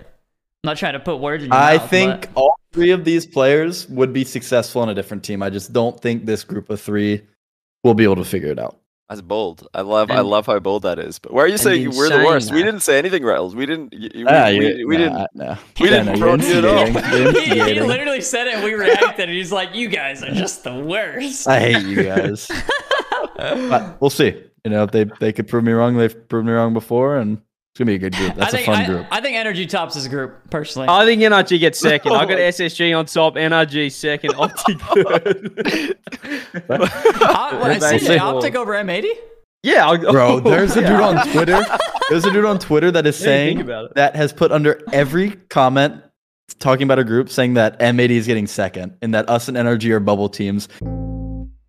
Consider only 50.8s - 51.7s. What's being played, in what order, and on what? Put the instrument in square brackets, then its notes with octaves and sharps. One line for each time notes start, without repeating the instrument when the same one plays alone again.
[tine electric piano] A1 C4